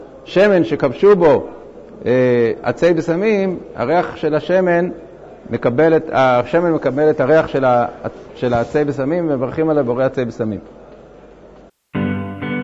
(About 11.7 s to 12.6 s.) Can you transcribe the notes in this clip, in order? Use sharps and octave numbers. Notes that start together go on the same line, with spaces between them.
G2 D3 G3 B3
D3 G3 B3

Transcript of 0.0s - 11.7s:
שמן שכבשו בו אה, עצי בשמים, הריח של השמן מקבל את, השמן מקבל את הריח של, ה, של העצי בשמים ומברכים עליו בורא עצי בשמים.